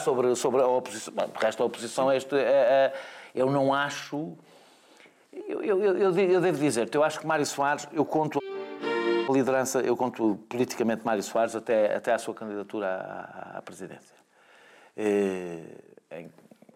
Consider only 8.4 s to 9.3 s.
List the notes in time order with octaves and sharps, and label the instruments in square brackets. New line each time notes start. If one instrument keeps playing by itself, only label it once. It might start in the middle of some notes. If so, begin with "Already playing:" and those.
Already playing: [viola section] G4
D3 A#3 D4
D3 G3 A#3 D4 F4 A#4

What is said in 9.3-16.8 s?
a liderança, eu conto politicamente Mário Soares até, até à sua candidatura à, à presidência. Em,